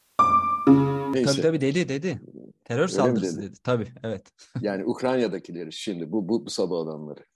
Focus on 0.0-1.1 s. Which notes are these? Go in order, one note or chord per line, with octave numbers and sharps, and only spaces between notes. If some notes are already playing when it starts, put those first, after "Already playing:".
D6
C#3